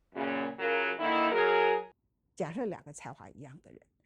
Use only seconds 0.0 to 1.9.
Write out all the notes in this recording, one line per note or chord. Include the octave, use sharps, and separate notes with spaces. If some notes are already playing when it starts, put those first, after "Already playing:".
F#2 A#2 C#3
C#3 F#3 F4 A#4
D3 D#3 A#3 D#4 E4
F#3 G#4 A#4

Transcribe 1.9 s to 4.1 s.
假设两个才华一样的人，